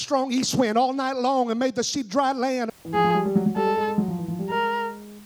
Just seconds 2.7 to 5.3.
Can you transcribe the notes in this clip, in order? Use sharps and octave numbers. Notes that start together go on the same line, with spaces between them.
E3
F3 G#4
F3
G3
G3
F#3
F#3
G3 A4
G#3
G#3
G#3
F#3
F3
E3
F3
G3
G#3 A#4